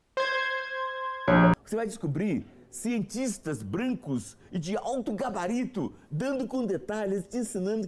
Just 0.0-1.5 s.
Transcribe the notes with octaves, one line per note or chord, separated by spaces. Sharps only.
C5 G#6
A#1 G4 C#5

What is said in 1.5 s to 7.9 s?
Você vai descobrir cientistas brancos e de alto gabarito dando com detalhes, te ensinando o